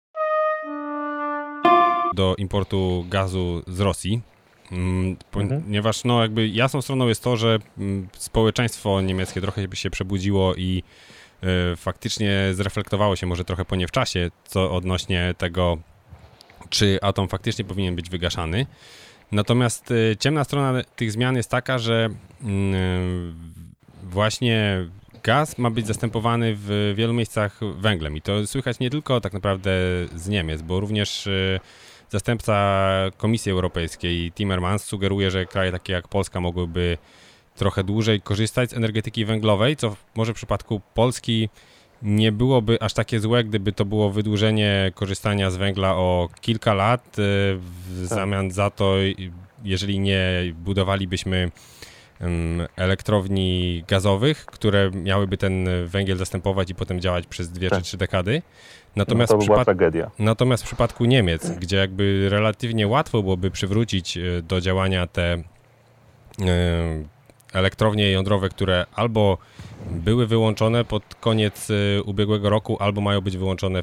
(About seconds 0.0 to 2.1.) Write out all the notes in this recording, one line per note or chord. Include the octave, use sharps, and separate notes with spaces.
D#5
D4
F4 D6